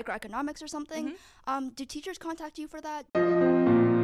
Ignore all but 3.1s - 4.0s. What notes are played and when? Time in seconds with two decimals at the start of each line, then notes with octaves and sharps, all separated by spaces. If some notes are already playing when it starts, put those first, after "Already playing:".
3.15 F3 D#5
3.41 C4
3.66 A#2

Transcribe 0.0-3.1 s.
microeconomics or something. Mhm. Um, do teachers contact you for that?